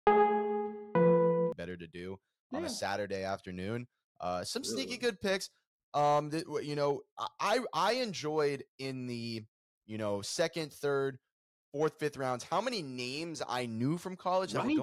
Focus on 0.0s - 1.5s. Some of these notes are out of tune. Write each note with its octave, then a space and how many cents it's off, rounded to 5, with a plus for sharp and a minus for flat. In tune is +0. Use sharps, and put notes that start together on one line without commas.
A3 -20 G#4 +0
F3 -25 A3 +0 B4 +0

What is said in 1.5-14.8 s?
better to do on a Saturday afternoon. Uh, some really? sneaky good picks. Um, that, you know, I I enjoyed in the you know, second, third, fourth, fifth rounds, how many names I knew from college that right. were